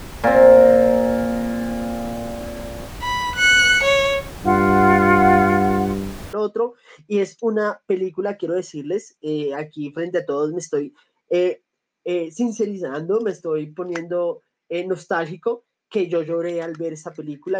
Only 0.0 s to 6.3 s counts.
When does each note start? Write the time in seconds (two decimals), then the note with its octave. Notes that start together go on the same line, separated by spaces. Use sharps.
0.24 A#2 C4
3.02 B5
3.36 F#6 C#7
3.84 C#5
4.45 G2 F4 F#5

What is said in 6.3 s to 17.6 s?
otro, y es una película, quiero decirles, eh, aquí frente a todos me estoy eh, eh, sincerizando, me estoy poniendo eh, nostálgico, que yo lloré al ver esta película.